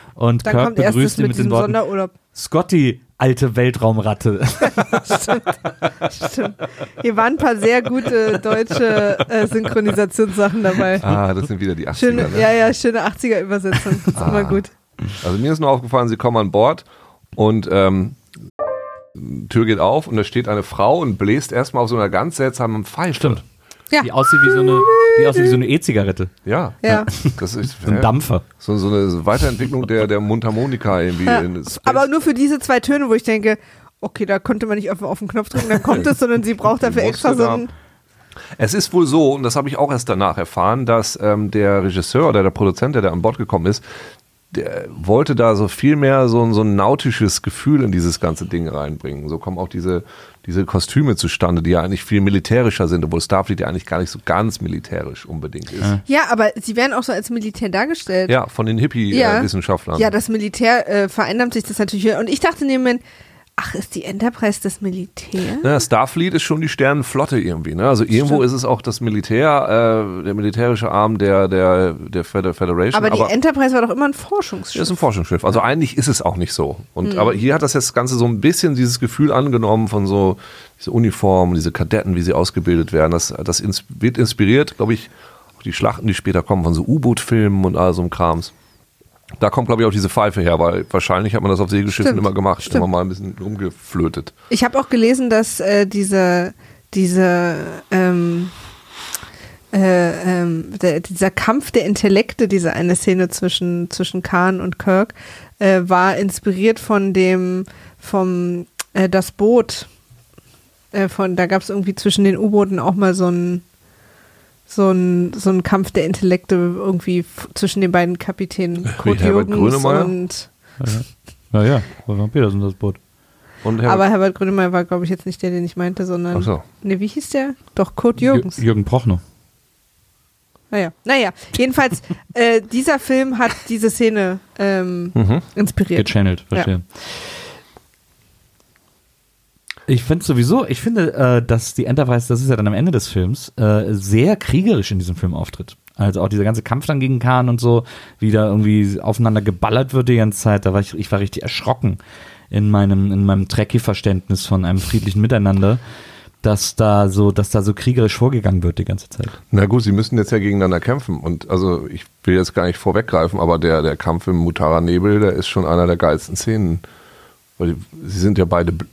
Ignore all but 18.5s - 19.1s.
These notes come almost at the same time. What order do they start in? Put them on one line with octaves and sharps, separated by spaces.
D5 D#5 C5